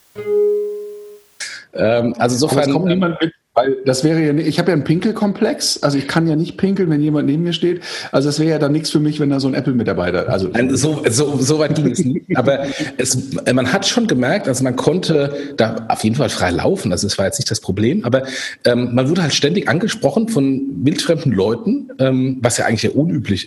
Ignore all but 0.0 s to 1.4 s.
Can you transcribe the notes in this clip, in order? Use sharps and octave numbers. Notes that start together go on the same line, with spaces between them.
G#3 G#4